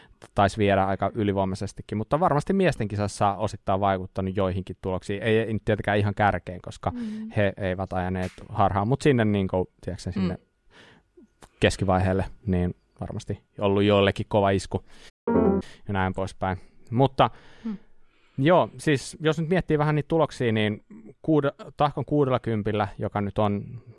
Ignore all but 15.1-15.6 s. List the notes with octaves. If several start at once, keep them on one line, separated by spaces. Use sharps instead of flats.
A#3
F2 A3
G3